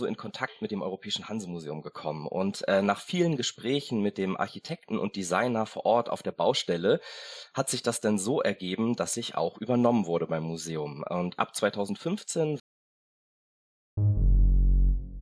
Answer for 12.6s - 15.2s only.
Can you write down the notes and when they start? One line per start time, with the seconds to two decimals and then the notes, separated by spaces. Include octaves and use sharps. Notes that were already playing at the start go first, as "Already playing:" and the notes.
13.97 G#2
14.16 F#1